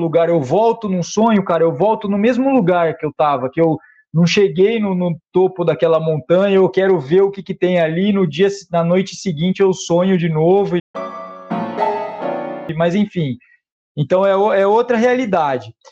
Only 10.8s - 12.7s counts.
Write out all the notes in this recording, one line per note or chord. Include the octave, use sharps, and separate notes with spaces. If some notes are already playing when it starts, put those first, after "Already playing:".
F#3 C#4 E5 D6
A#2 F3 F#3 A3 F4
G#4 D#5 E5 F#5 G#5 A5
D#3 F#3 B3 C#4 D4 F4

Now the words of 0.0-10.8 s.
o lugar. Eu volto num sonho, cara. Eu volto no mesmo lugar que eu tava, que eu não cheguei no, no topo daquela montanha. Eu quero ver o que, que tem ali. No dia, na noite seguinte, eu sonho de novo.